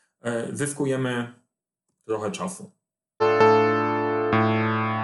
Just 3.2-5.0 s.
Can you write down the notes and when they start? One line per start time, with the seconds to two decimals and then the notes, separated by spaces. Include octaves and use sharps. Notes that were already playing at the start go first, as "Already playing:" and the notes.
Already playing: A2 D4 F4 A4
3.40 A2 A4
4.32 A2